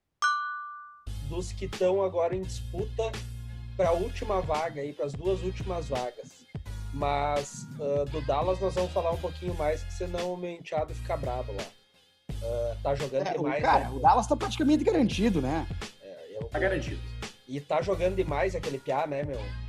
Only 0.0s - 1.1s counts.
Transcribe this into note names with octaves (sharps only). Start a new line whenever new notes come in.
D6 F#6